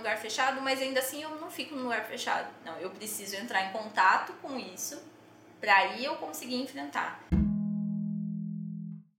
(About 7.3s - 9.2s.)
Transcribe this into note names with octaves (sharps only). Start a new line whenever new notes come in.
E3 G#3